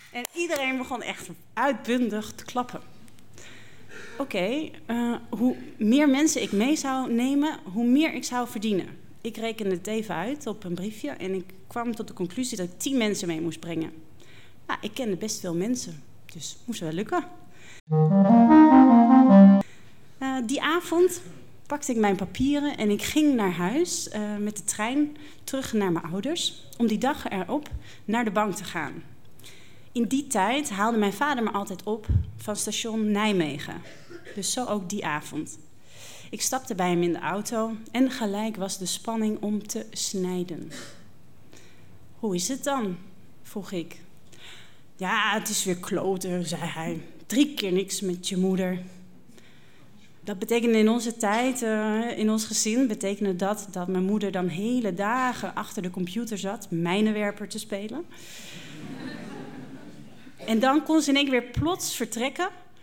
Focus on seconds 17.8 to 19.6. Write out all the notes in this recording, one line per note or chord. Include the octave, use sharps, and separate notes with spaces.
D#3
G3
G3
A#3
D#4
C4
A#3
C4
G3